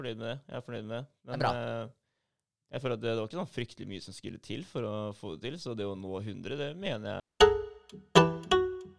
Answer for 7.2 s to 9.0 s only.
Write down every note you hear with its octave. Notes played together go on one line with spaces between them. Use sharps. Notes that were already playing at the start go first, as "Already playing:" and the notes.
G#4 A4 F#5 A#5
E3 G4 B4 A5
F#4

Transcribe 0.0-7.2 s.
fornøyd med det. Jeg er fornøyd med det. Men Det er eh, jeg føler at det, det var ikke sånn fryktelig mye som skulle til for å få det til, så det å nå 100, det mener